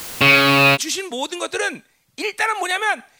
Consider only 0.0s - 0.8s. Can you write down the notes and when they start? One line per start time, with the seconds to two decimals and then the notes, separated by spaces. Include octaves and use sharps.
0.21 C#3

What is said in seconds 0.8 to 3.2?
주신 모든 것들은 일단은 뭐냐면